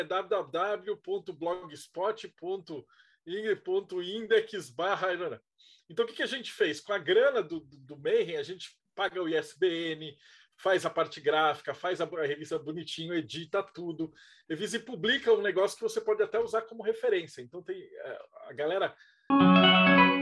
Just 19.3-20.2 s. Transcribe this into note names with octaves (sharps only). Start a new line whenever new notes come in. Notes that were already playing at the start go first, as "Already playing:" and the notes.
Already playing: C#4
F#3
E5
F#3 F#5
E5
C#4 C#5
B4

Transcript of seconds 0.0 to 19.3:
é www.blogspot.com index barra. Então, o que, que a gente fez? Com a grana do, do, do Mayhem, a gente paga o ISBN, faz a parte gráfica, faz a, a revista bonitinho, edita tudo, revisa e publica um negócio que você pode até usar como referência. Então tem é, a galera,